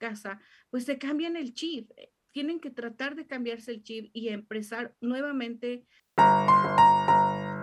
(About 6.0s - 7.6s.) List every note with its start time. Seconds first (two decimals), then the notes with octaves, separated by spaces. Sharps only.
6.18 G1 A#5
6.48 C6
6.64 G1
6.78 A#5
7.08 G1 A#5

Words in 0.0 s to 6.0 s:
casa, pues se cambian el chip tienen que tratar de cambiarse el chip y empezar nuevamente